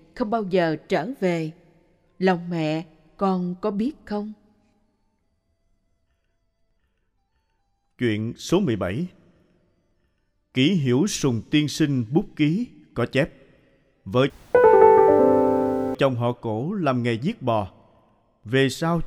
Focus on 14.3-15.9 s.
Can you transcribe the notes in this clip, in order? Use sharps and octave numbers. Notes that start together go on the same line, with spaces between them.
B4
A4
G4
A4
G4
D4
C4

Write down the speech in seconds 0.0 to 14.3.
không bao giờ trở về. Lòng mẹ con có biết không? Chuyện số 17 Kỷ hiểu sùng tiên sinh bút ký có chép Vợ